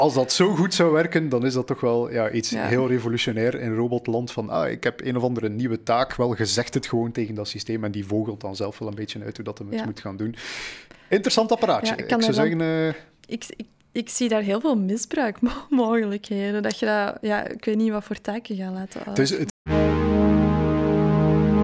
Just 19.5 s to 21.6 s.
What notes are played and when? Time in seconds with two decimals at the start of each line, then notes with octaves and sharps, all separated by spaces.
19.66 D#2 D#3 G#3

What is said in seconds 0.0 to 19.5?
Als dat zo goed zou werken, dan is dat toch wel ja, iets heel revolutionair in robotland. Van, ah, ik heb een of andere nieuwe taak, wel gezegd het gewoon tegen dat systeem. En die vogelt dan zelf wel een beetje uit hoe dat hem het moet gaan doen. Interessant apparaatje. ik zou zeggen... Uh... Ik, ik ik zie daar heel veel misbruikmogelijkheden. Dat je dat, ja, ik weet niet wat voor taken gaat laten het is, het,